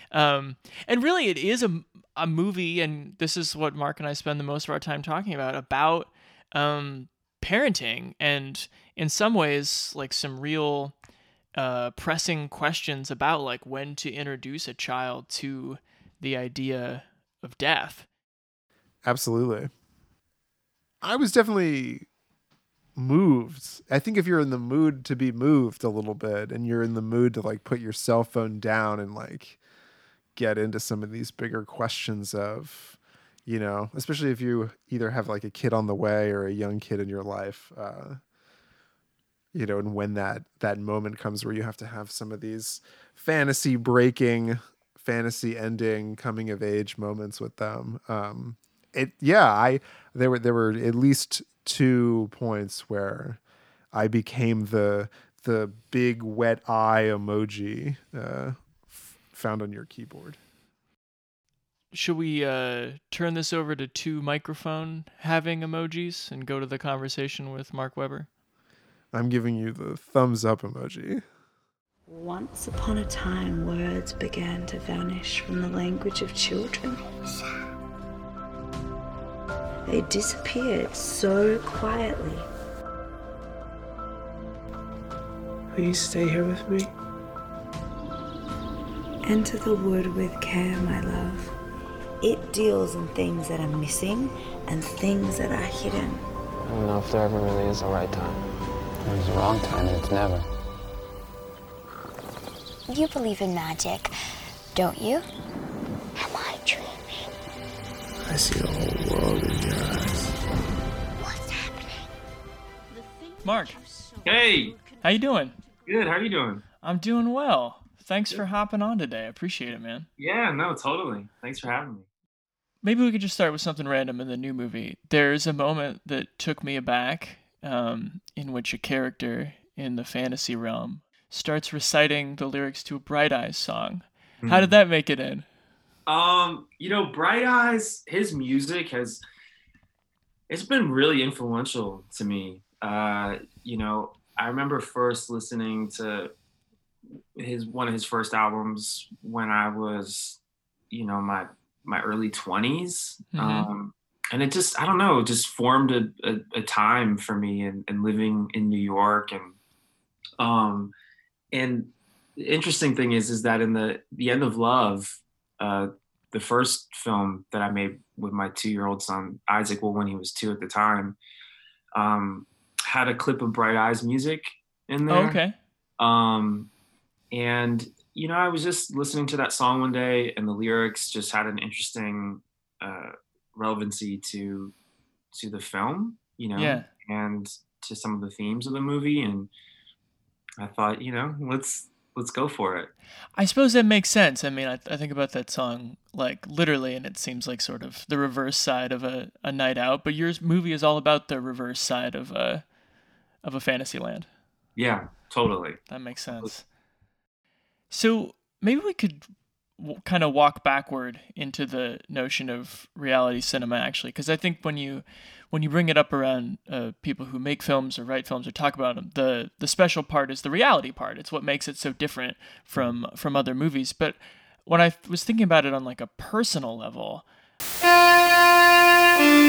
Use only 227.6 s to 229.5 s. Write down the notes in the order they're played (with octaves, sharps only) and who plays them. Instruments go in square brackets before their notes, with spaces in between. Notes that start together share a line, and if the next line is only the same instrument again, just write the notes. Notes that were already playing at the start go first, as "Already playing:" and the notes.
[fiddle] F4
F4
D4